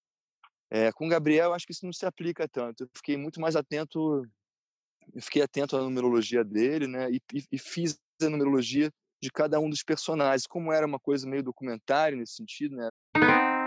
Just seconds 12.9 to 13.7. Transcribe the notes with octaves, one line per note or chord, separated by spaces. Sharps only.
D#4
B3
C4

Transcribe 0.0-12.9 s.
É, com o Gabriel, acho que isso não se aplica tanto. Eu fiquei muito mais atento, fiquei atento à numerologia dele, né? E, e, e fiz a numerologia de cada um dos personagens, como era uma coisa meio documentário nesse sentido, né?